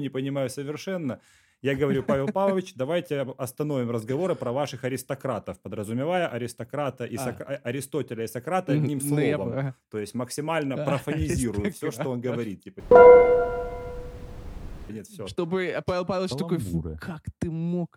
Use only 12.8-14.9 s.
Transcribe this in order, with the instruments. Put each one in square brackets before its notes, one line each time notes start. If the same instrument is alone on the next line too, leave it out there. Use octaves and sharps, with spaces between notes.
[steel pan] B4 F5